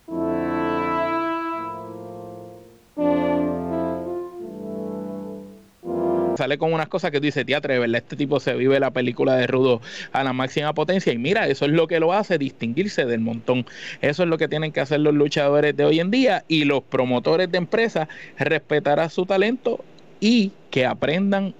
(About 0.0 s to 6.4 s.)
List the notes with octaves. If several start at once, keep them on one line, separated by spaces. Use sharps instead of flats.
F2 D3 A3 E4
A2 F3 A#3
F2 C3 F3 D4
E4
F4
G2 E3 A3
F2 E3 G3 A#3 F4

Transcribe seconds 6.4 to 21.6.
sale con unas cosas que tú dices, teatro, ¿verdad? Este tipo se vive la película de rudo a la máxima potencia y mira, eso es lo que lo hace distinguirse del montón. Eso es lo que tienen que hacer los luchadores de hoy en día y los promotores de empresas respetarán su talento y que aprendan